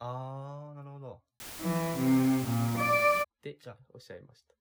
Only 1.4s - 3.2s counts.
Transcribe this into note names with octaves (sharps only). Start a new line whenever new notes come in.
E3
C3
A#2
D5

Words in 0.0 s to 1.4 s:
ああ、なるほど。